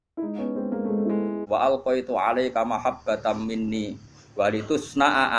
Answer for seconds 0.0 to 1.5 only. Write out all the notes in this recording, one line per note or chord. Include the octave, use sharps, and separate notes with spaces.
E4
G#3 D#4
B3 C#4
G#3 C4
G#3 A#3
G#3 A3
A3
G#3 E4